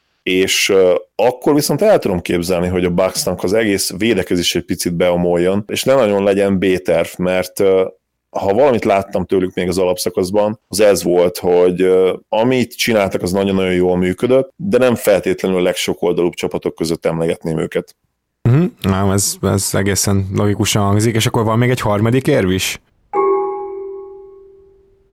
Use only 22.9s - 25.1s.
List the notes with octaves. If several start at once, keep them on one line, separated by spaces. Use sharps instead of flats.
F4 G4 G#4 G#5